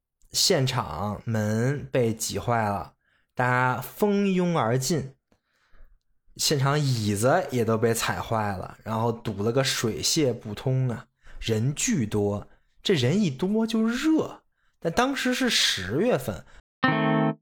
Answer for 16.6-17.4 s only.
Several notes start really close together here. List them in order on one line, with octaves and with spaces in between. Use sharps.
C4 D#3 A3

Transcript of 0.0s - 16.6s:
现场门被挤坏了。大家蜂拥而进，现场椅子也都被踩坏了，然后堵了个水泄不通啊！人巨多，这人一多就热。但当时是十月份，